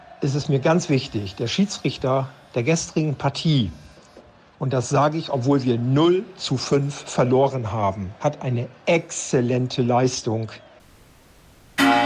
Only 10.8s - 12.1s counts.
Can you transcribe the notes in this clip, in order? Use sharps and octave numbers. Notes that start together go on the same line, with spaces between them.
A#2 C#4